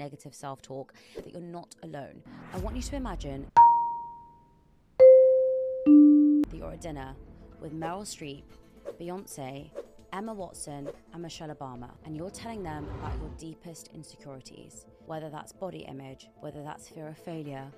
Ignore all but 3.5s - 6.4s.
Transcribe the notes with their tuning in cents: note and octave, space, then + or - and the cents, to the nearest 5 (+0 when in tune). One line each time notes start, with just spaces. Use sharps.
A#5 +15
C5 -10
D4 +10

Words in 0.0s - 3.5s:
negative self talk, that you're not alone. I want you to imagine